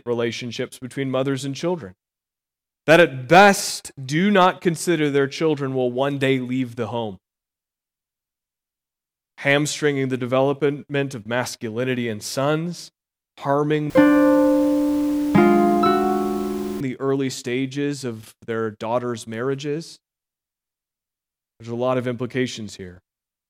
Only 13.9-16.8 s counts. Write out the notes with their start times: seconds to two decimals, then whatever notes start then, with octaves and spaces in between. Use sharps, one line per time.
13.95 D4 C5
15.34 G#3 F4
15.83 F#4 E6